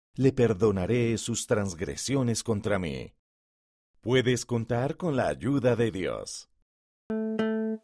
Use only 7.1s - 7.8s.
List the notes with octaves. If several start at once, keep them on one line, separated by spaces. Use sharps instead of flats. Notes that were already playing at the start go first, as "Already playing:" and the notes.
Already playing: A3
A3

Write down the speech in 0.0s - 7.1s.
le perdonaré sus transgresiones contra mí. Puedes contar con la ayuda de Dios.